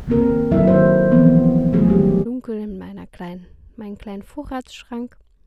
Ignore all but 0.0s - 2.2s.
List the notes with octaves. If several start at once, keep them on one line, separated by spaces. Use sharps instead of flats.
D#3 A#3 C4 A#4
D#3 F#3 E4 A4 E5
C5
E3 F3 B3 C4
D#3 F#3 G3 A3 F4 G#4
G3 G#3 G4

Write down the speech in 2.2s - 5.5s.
dunkel in meiner kleinen, meinen kleinen Vorratsschrank.